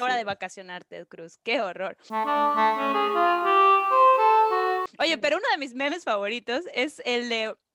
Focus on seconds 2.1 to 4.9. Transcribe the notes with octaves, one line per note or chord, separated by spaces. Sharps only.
A3
D4
A3
C#4
G#4
F4
G4
C5
A4
F#4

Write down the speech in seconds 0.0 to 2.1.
hora de vacacionar, Ted Cruz. Qué horror.